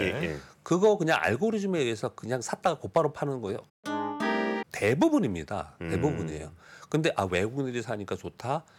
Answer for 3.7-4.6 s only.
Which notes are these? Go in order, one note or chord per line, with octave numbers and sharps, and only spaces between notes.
G#2 G#3 D4
C2 A3 D#4 G4 A#4 G#6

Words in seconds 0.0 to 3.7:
예. 예. 그거 그냥 알고리즘에 의해서 그냥 샀다가 곧바로 파는 거예요.